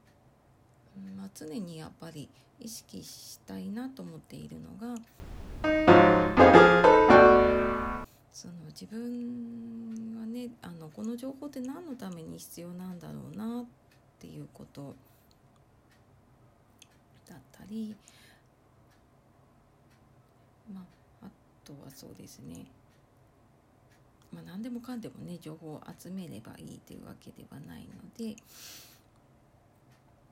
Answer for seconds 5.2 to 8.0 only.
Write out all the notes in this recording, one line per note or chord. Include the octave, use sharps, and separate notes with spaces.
D#4
G#2 F3 F#3 D#4 F4
F2 B3 D#4 G#4 C5 F5
F3 G#4 D6 F6
D#4 A4 B4 C5
D2 B2 A3 F#4 D5 G5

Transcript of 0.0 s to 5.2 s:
まあ、常にやっぱり意識したいなと思っているのが